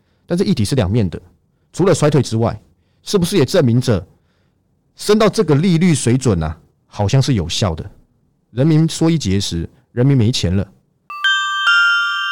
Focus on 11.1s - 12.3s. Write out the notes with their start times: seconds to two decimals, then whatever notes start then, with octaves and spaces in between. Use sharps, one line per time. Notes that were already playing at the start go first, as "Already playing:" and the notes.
Already playing: D6
11.24 G6 G7
11.67 F6 F7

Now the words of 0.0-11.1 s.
但是一体是两面的，除了衰退之外，是不是也证明着升到这个利率水准呢？好像是有效的。人民缩一节食，人民没钱了，